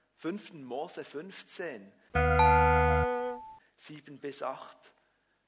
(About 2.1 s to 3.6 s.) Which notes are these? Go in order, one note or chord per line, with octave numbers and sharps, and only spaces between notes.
D#2 B3 F5
A5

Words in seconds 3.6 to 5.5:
7 bis 8.